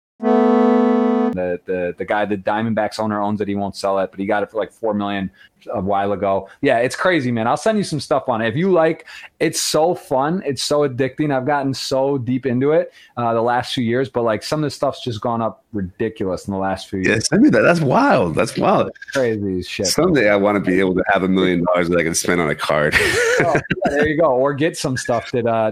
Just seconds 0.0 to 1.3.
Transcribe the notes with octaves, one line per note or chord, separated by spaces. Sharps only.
A3 B3